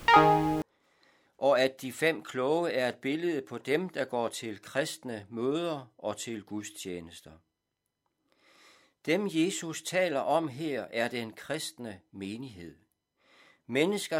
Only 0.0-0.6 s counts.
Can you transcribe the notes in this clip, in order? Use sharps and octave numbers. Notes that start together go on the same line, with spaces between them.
A#4
D#3 G#4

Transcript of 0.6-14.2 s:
og at de fem kloge er et billede på dem, der går til kristne møder og til gudstjenester. Dem Jesus taler om her er den kristne menighed. Mennesker,